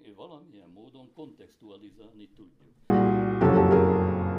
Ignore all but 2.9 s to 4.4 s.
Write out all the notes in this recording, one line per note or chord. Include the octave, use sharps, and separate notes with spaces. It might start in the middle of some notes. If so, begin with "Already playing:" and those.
Already playing: C2 A#2 G3 F#4 G#4
F#1 F2 C#3 F#3 G4 A4
G4 A4
G#4 A#4